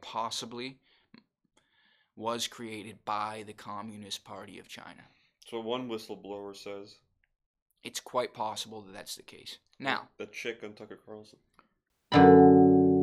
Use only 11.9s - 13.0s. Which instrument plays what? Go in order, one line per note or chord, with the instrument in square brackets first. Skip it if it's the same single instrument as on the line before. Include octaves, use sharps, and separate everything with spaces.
[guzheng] F#2 D3 B5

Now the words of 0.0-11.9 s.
possibly was created by the Communist Party of China. so one whistleblower says It's quite possible that that's the case. Now, the chick on Tucker Carlson.